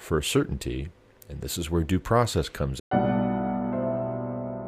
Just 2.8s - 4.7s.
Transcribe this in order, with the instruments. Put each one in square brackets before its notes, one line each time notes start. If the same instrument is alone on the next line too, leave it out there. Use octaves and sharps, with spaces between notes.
[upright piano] B1 A2 G3 D5 F#5
C5 E5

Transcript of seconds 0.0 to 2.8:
for a certainty, and this is where due process comes